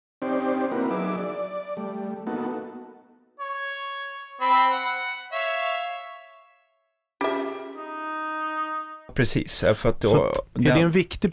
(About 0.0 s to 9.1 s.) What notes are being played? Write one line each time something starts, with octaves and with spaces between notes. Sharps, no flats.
C4 C#4 D#4 G4 C5 D5
A#3 C4 E4 F#4 A#4 B4
F#3 D#4 G#4 E5 D6
D5
G3 A3
A#3 B3 D#4 F#4 A4
C#5
C4 B5
F#5
C#5 E5 F5
C#4 F4 G4 G#4 E5
D#4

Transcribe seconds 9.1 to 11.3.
precis. För att då, Så att, är det en viktig